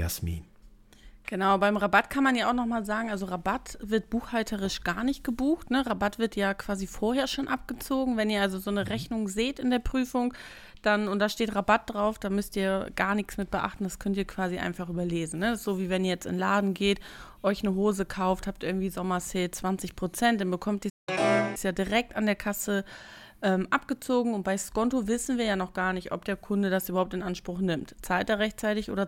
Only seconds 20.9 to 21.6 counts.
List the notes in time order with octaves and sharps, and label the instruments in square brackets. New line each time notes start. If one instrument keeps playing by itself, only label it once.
[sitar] F#3
[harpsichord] B2 G#3 C#4 E4 [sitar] G3